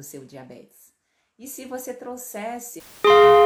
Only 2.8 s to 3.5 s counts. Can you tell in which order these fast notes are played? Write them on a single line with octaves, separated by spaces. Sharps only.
G#4 C6 F5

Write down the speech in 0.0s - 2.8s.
seu diabetes? E se você trouxesse